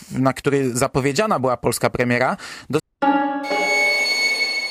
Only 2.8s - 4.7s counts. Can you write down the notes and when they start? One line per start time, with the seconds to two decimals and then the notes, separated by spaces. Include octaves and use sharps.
3.02 C#4 D4 C#5
3.50 G#4 D5 C#7